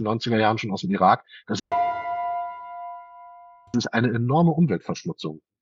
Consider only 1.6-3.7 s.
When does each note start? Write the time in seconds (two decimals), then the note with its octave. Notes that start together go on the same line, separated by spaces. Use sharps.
1.72 F5 B5